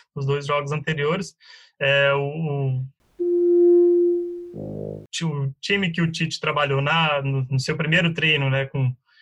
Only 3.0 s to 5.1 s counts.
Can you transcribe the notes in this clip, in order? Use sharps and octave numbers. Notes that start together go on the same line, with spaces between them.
F4
G#1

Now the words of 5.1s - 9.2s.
o, time que o Tite trabalhou na, no, no seu primeiro treino, né, com,